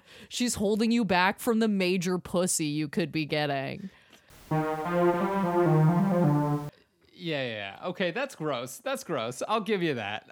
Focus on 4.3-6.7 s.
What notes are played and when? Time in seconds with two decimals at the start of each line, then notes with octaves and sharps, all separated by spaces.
4.51 D#3
4.85 F3
5.14 F3
5.21 G3
5.43 F3
5.66 D#3
5.89 F3
5.99 G3
6.12 F3
6.24 D3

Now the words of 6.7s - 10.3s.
Yeah, yeah, yeah. Okay, that's gross. That's gross. I'll give you that.